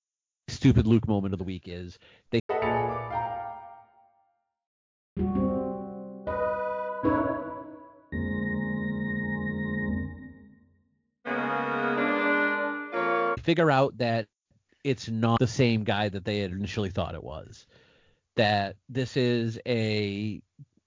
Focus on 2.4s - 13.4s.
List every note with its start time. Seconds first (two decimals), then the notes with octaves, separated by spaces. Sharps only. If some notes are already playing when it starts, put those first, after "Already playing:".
2.49 A4 B4 D#5 E5 F#5 A5
2.62 A#2 G#4 B5 A6 C#7 F7
2.89 D6
3.10 F5 G5 A#5
5.17 G3 F#4
5.35 C4
6.27 B4 D#5
7.03 C#4 D#4 E4 B4 C#5
8.12 F2 D3 G#3 A#3 C4 A#6
11.26 C#3 G#3 A#3 B3
11.95 G#3 A#3 D4
12.93 F2 A#3 F4 C#5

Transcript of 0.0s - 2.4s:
stupid Luke moment of the week is they